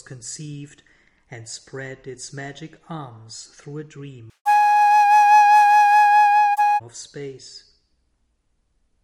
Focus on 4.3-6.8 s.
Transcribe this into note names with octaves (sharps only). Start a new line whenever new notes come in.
G#5
G#5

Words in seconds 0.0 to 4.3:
conceived and spread its magic arms through a dream